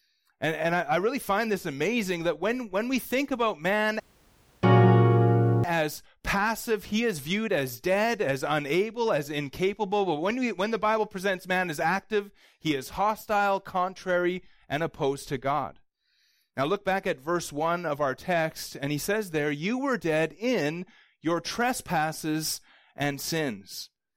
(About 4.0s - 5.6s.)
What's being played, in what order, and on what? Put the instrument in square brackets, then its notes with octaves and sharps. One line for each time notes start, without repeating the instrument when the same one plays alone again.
[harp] A#2 F#3 C#4 F#4 G#4 A#4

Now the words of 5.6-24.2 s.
as passive, he is viewed as dead, as unable, as incapable. But when we, when the Bible presents man as active, he is hostile, contrary, and opposed to God. Now look back at verse one of our text, and he says there, you were dead in your trespasses and sins.